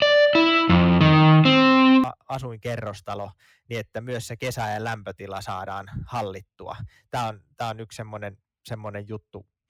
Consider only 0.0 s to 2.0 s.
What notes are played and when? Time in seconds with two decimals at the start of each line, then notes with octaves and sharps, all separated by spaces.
0.02 D5
0.35 E4
0.69 F2
1.01 D#3
1.45 C4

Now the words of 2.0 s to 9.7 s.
asuinkerrostalo, niin että myös se kesäajan lämpötila saadaan hallittua. Tämä on, tämä on yksi semmoinen, semmoinen juttu,